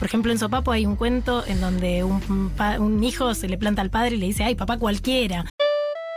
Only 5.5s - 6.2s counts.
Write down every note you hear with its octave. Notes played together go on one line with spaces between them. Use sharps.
D5
E5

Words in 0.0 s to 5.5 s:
Por ejemplo, en Sopapo hay un cuento en donde un, hijo se le planta al padre y le dice, ay, papá cualquiera.